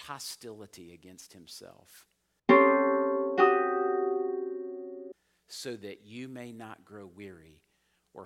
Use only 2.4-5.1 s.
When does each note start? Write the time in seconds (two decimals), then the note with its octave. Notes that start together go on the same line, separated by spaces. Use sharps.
2.49 C4 C#4 G4 A4 C6
3.38 F#4 G4 D#6